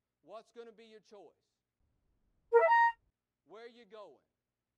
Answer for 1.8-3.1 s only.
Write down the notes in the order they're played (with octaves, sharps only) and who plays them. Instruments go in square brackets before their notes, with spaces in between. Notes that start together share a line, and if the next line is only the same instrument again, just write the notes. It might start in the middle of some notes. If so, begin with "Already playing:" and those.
[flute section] A#4
E5
A#5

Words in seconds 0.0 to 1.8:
What's going to be your choice?